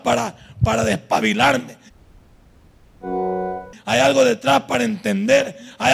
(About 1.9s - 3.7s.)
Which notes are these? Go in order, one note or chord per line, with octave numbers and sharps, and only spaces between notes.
F#2 B4 F#5